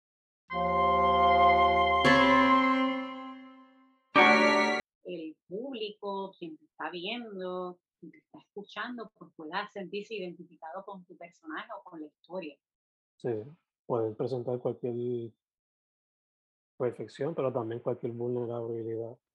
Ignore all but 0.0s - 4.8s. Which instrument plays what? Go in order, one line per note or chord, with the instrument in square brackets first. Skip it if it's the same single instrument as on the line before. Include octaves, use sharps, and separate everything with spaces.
[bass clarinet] D#2 [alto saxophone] F3 [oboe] C6
[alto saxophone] C4 [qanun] C#5 A5 B5
[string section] A3 F6 B6 [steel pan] D4 F#4 [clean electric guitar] G4 A#4 C#5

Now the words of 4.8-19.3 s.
el público, quien te está viendo, quien te está escuchando, pues pueda sentirse identificado con tu personaje o con la historia. Sí, pueden presentar cualquier perfección, pero también cualquier vulnerabilidad